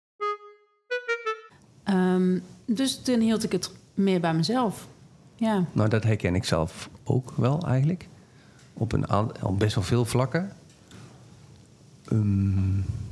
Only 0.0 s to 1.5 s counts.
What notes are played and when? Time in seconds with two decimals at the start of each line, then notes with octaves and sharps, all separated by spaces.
0.21 G#4
0.91 B4
1.09 A#4
1.26 A4